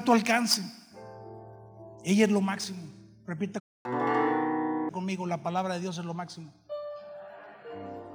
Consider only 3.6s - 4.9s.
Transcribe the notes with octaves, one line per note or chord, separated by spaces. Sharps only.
B2
D3
E3
D3
D#3